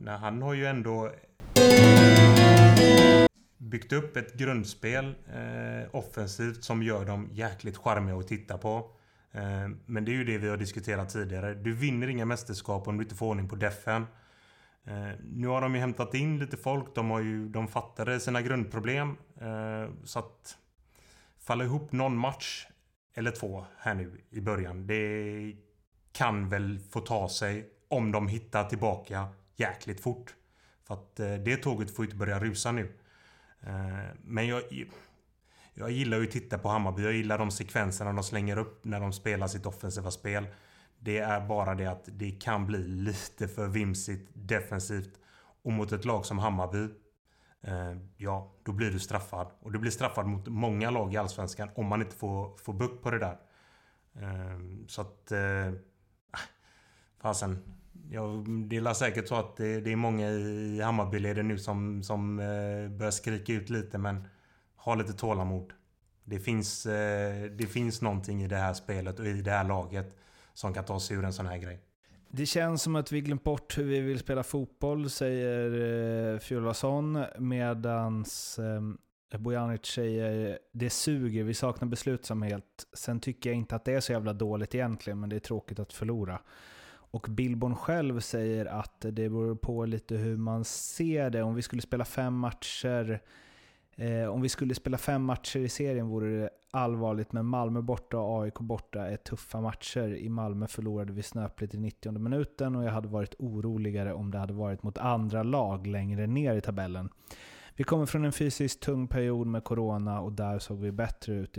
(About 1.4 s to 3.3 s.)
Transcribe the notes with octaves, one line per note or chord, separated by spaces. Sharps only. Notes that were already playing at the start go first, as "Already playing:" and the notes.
B3 C5
A4
A2
E4
F3 E4
A2
A2 F4
A2
B3 E4
F3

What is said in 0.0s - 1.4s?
Han har ju ändå